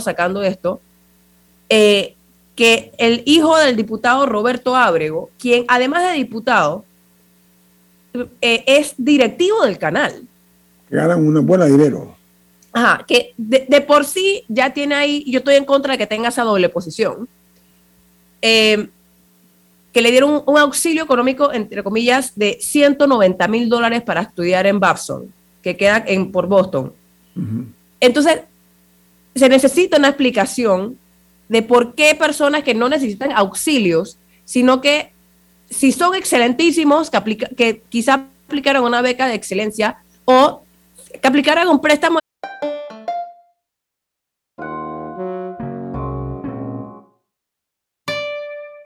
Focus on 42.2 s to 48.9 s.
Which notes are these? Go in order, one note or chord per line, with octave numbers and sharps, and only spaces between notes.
G5
D4
A3
F5
D#2 F4 F#5
F#3
F#2 C#3 A#3
C2 F#3 G#3
C#2 A#2 C4 C#4
D5